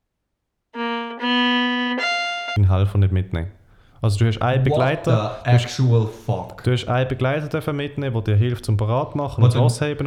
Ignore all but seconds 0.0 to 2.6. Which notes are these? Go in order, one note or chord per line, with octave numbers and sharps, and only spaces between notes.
A#3
B3
F5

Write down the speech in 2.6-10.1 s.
deinen Helfer nicht mitnehmen. Also du hast einen Begleiter, What the actual fuck? du hast einen Begleiter dürfen mitnehmen, der dir hilft zum Parat machen und das Ausheben